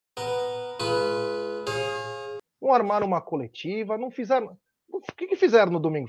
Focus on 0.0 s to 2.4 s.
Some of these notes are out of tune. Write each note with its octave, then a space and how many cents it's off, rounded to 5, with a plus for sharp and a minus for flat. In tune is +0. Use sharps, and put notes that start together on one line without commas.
B3 +0 A#4 +0
G#3 +25 F4 -25 B4 +0
G#4 +0 C#5 -45 F5 +0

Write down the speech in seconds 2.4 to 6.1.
Não armaram uma coletiva, não fizeram. O que, que fizeram no domingo?